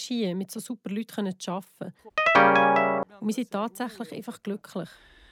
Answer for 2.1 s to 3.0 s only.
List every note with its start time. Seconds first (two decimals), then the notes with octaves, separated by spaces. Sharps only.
2.18 D#5
2.26 E5
2.35 C#3 G3 A#3 C#4 G5
2.56 G#5
2.76 E5